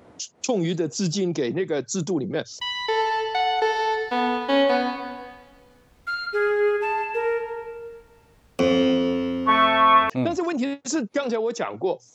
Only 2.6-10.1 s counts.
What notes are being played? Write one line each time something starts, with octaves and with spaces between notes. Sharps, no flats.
B5
A4
F#5
A4
B3
C#4
B3
F6
G#4
A5
A#4
F2
A3 C#6